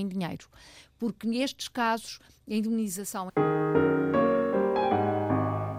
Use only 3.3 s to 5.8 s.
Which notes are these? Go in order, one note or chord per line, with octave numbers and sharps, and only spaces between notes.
D#3 G#4
F#2 A#4
A#3 C#5
G3 C5
G#5
G5
G#2 F#5
G#1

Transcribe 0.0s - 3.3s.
em dinheiro. Porque nestes casos, a indemnização